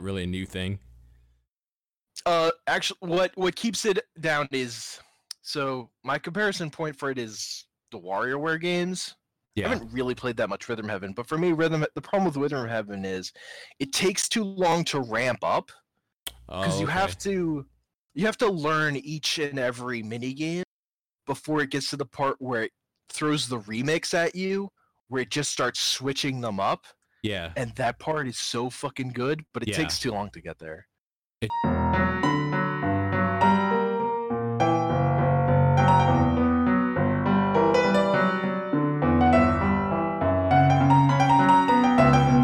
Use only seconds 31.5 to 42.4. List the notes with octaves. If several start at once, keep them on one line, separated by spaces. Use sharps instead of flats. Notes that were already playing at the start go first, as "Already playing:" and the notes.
Already playing: A#5
E1
F#3
D3 B5
F#3
G2
F#3
G3 A#5
A#3
A#3
A#2
E3 G5
F#1
F#1
F#1
F#3 G5
A#5
G5
E2
B3
F#3
G1
G3
E3 A#4
B4
G3
D5
F#3
F#3
D3
E2
F#5
G1 E5
G3
E3
F#2
C#3 F#5
G5
C#3
A#5
C#4 B5
G5
A#5
F#3
A#5
B3 A#5
G5
C#2 E5
G5
B2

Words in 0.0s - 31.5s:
really a new thing. Uh, actually, what what keeps it down is so my comparison point for it is the WarioWare games. Yeah. I haven't really played that much Rhythm Heaven, but for me, Rhythm the problem with Rhythm Heaven is it takes too long to ramp up because Oh, you okay. have to you have to learn each and every mini game before it gets to the part where it throws the remix at you, where it just starts switching them up, Yeah, and that part is so fucking good, but it Yeah. takes too long to get there. it